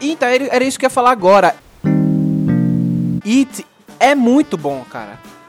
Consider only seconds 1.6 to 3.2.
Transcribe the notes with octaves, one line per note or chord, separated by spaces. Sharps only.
D#3 G3 C4 D#4
C3 F3 A#3 D4